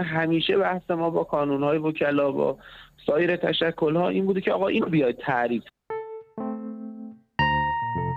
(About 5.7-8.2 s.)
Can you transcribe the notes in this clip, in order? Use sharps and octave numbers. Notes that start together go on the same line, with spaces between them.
A4
A3 C4
D2 C5 A#5
A#2
F2 C3 A4